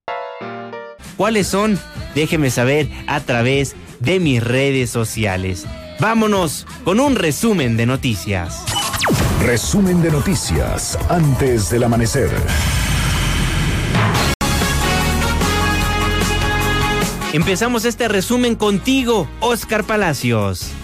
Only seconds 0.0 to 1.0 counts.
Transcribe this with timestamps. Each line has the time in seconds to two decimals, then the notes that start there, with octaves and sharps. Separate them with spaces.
0.08 B4 C#5 E5 F5 A5 A#5
0.41 A#2 G3 F4
0.73 A#4 D5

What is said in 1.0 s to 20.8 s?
¿Cuáles son? Déjeme saber a través de mis redes sociales. Vámonos con un resumen de noticias. Resumen de noticias antes del amanecer. Empezamos este resumen contigo, Oscar Palacios.